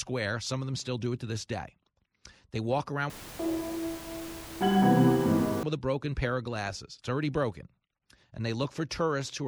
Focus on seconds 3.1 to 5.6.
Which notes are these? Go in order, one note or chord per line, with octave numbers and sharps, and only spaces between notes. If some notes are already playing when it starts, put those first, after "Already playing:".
E4
G3 F#5 G#6 F#7
C3 E3 B3
G#1